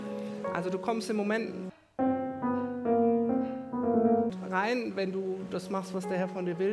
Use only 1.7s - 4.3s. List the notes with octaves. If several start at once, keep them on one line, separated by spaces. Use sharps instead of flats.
C4
B3
A#3
C4
B3
A#3
A3
A#3